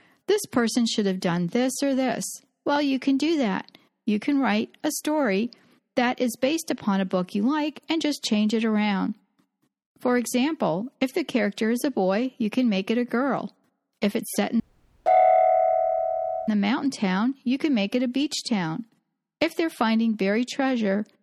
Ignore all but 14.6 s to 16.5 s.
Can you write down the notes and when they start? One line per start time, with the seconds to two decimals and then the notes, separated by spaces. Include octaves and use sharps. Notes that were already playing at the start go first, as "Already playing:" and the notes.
15.06 D#5 E5 F#5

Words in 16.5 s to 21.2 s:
the mountain town, you can make it a beach town. If they're finding buried treasure,